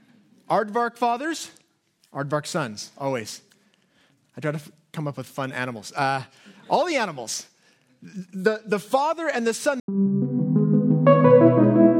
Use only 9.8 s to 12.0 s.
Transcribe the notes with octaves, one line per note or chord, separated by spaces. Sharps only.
G3
C#3
B3
D#3
G#3
B3
D#3
B3 C#5
B2 B4
B2 E4
G#3 D#4
B3 E4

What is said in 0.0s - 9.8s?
Aardvark fathers, aardvark sons, always. I try to f- come up with fun animals. Uh, all the animals. The, the father and the son,